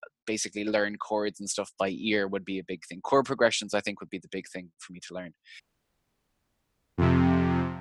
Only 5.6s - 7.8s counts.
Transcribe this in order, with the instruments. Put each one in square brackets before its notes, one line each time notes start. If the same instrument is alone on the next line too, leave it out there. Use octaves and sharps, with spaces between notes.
[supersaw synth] F2 C3